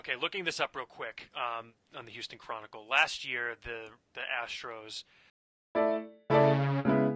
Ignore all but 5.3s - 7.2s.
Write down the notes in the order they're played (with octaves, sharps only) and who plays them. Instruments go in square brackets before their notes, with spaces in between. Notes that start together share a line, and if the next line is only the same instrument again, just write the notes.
[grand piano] A3 E4 A4 D5
[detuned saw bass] C#3 [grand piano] A3 E4 A4 D5
[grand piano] C#3 G#3 B3 E4